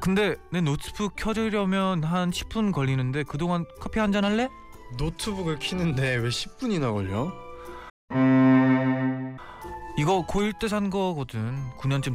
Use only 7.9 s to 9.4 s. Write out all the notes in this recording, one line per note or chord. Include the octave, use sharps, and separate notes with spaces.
C3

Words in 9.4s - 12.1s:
이거 고1 때산 거거든. 9년쯤